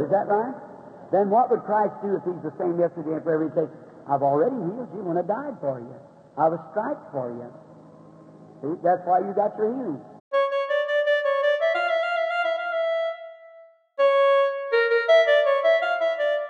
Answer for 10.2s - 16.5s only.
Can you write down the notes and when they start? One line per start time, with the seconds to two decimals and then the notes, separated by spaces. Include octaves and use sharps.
10.33 C#5
10.51 C#5
10.69 D5
10.88 D5
11.06 D5
11.25 C#5
11.43 D5
11.61 E5
11.75 F5
11.89 E5
12.03 F5
12.17 E5
12.30 F5
12.44 E5
12.58 F5
12.72 E5
13.99 C#5
14.72 A#4
14.91 A#4
15.09 E5
15.27 D5
15.46 C#5
15.64 E5
15.82 F5
16.01 E5
16.19 D5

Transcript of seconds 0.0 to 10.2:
Is that right? Then what would Christ do if he's the same yesterday and forever? He'd say, I've already healed you when I died for you. I was striped for you. That's why you got your healing.